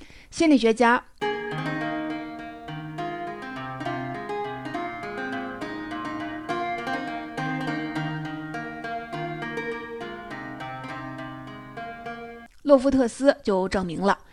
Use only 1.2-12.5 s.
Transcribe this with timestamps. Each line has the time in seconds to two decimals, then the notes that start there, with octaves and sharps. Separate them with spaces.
1.21 A#3 G#4
1.51 D#3
1.58 C4
1.66 D#4
1.81 A#3
2.10 A#3
2.39 A#3
2.68 D#3
2.98 G#3 F4
3.27 G#3
3.42 C4
3.56 C3
3.80 D#4
3.85 C3 F4
4.14 G#3
4.29 G#4
4.44 C3
4.65 D#4
4.74 A#2 F4
5.03 G#3
5.17 C4
5.32 A#2
5.61 G#3 D#4
5.91 A#2
6.05 D#4
6.20 A#2
6.49 A#3 F4
6.78 A#3
6.87 C4
6.93 D#4
7.07 A#3
7.37 D#3 C4
7.61 C4
7.67 A#3 D#4
7.95 D#3 D#4
8.25 D#3
8.54 A#3
8.84 A#3
9.13 D#3 F4
9.42 A#3
9.57 A#4
9.71 A#3
10.01 G#3 F4
10.30 C3 D#4
10.60 C3 C4
10.84 C4
10.88 C3 D#4
11.18 C3
11.47 G#3
11.77 A#3
12.06 A#3